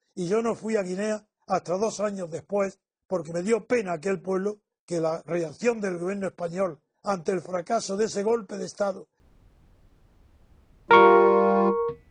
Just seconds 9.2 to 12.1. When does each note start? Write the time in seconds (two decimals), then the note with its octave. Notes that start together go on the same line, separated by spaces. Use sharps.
10.91 G3 F4 A#4 C#6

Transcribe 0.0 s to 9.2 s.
Y yo no fui a Guinea hasta dos años después, porque me dio pena aquel pueblo que la reacción del gobierno español ante el fracaso de ese golpe de Estado